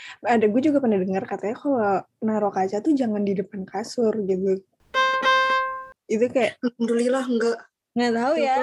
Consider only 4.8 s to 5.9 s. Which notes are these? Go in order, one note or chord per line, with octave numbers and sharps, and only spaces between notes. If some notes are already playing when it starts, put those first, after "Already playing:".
C5
C5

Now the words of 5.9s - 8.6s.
Itu kayak alhamdulillah enggak nggak tahu ya.